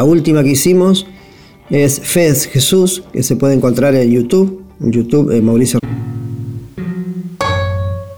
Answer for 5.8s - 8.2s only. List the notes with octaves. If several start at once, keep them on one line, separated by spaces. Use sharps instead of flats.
G#1 A#2 C#3
F3 F#3
A1 F#2 C#5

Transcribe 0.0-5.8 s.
última que hicimos es Fe es Jesús, que se puede encontrar en YouTube, en YouTube eh, Mauricio